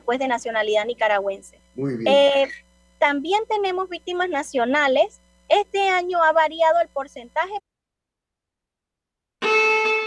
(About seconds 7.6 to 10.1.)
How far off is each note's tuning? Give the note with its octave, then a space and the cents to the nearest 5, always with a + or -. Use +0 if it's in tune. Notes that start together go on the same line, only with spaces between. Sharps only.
A4 -15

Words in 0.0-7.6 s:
pues, de nacionalidad nicaragüense. Muy bien. Eh, también tenemos víctimas nacionales. Este año ha variado el porcentaje